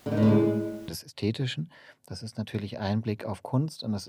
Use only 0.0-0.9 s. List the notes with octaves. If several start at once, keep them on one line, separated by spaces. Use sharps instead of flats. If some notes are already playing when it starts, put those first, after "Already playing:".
D3
D#3
A2
D3
G#3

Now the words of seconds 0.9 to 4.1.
des Ästhetischen. Das ist natürlich ein Blick auf Kunst und das